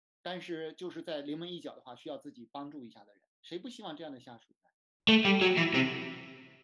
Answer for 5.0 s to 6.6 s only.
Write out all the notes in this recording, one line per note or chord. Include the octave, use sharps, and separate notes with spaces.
A3
G3
F#3
E3
C3